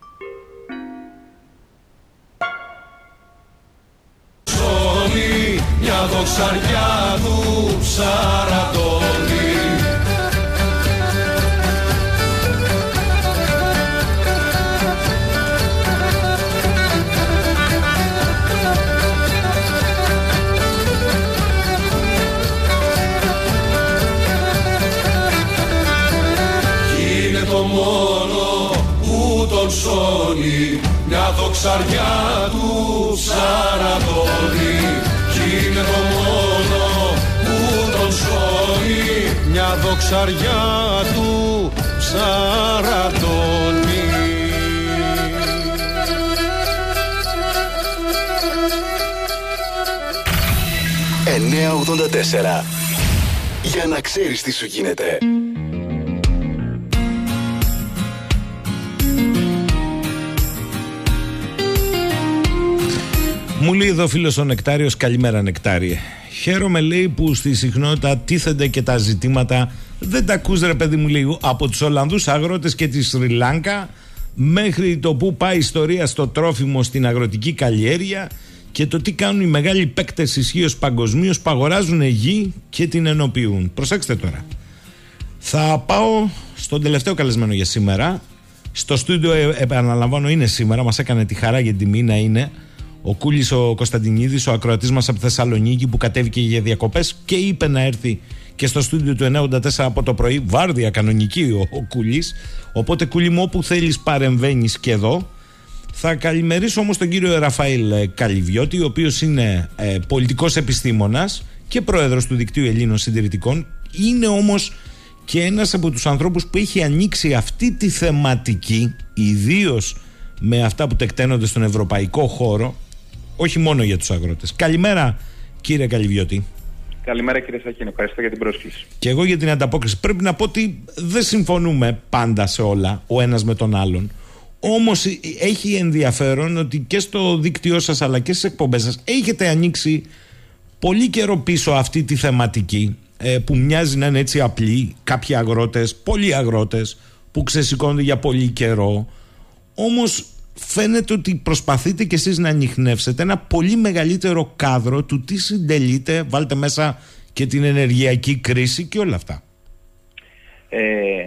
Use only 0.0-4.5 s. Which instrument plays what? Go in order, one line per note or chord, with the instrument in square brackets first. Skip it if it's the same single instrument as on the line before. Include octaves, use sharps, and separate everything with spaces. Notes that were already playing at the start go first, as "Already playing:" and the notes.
[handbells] D6
G4 A#4 C5
C4 D#4 F4 F5
[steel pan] F5 C#6